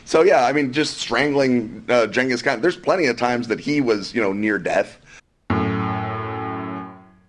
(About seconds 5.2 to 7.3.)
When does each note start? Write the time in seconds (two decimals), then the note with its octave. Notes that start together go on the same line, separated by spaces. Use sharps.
5.50 F#2 A2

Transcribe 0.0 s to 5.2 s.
So yeah, I mean, just strangling uh, Genghis Khan. There's plenty of times that he was, you know, near death.